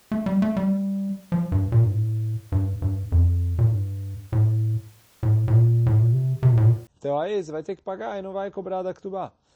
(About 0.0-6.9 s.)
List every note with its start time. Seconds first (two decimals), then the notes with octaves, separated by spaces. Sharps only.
0.12 A3
0.26 G3
0.42 A3
0.57 G3
1.32 F3
1.52 G2
1.72 A#2
1.84 G2
1.92 A2
2.52 G2
2.82 G2
3.12 F2
3.59 A#2
3.65 A2
3.72 G2
4.32 A2
5.23 A2
5.48 A2
5.52 A#2
5.86 A2
6.00 A#2
6.12 C3
6.43 C3
6.50 A#2
6.57 A2
6.65 A#2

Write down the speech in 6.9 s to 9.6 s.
Então aí você vai ter que pagar e não vai cobrar da Ktubá.